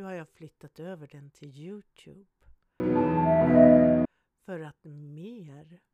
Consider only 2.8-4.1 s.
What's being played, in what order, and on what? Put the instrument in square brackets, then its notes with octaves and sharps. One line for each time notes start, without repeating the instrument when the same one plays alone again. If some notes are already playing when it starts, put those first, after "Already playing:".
Already playing: [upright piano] E2 B2 F#3 B3 D#4
[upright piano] E2 [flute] A5
[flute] E5
[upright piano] B2 F#3 B3 D#4 [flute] E5
[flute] D#5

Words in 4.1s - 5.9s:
för att mer